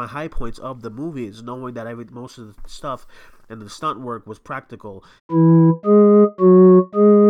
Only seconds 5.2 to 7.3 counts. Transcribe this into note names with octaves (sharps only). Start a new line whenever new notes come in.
E3 E4
G#3 G#4
F#3 F#4
G#3 G#4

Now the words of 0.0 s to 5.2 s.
my high points of the movie is knowing that every most of the stuff and the stunt work was practical.